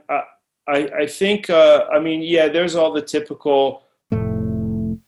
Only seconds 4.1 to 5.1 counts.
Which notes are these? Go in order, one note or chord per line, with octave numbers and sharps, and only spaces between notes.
F1 A2 A3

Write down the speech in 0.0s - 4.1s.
I I, I think uh, I mean, yeah, there's all the typical